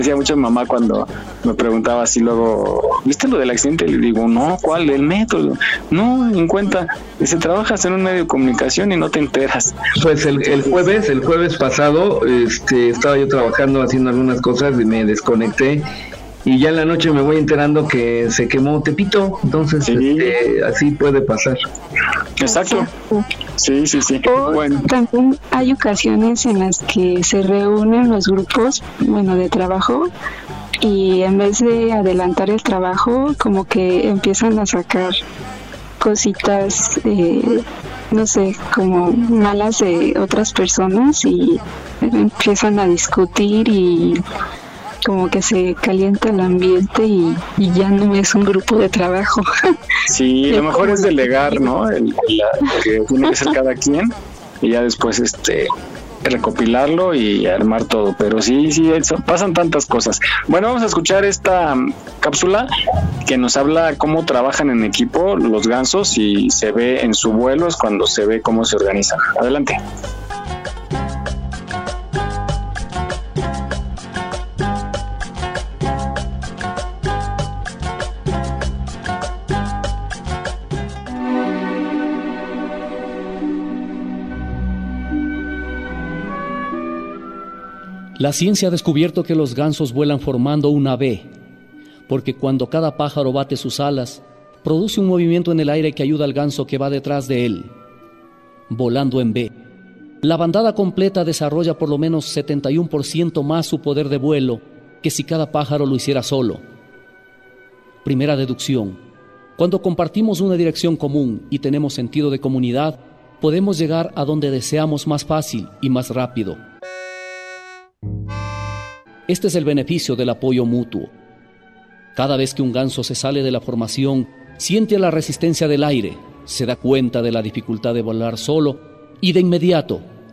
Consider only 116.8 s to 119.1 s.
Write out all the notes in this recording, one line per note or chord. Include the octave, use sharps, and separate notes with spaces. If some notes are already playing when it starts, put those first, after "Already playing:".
F#4 C#5
A#1 G#2
D4 C5